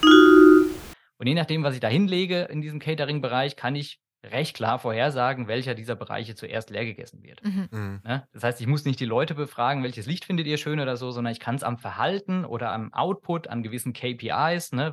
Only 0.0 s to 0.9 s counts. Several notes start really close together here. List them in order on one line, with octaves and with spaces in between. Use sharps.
D#4 F4 F#4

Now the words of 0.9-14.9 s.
Und je nachdem, was ich da hinlege in diesem Catering-Bereich, kann ich recht klar vorhersagen, welcher dieser Bereiche zuerst leer gegessen wird. Mhm. Mhm. Ne? Das heißt, ich muss nicht die Leute befragen, welches Licht findet ihr schön oder so, sondern ich kann es am Verhalten oder am Output, an gewissen KPIs, ne?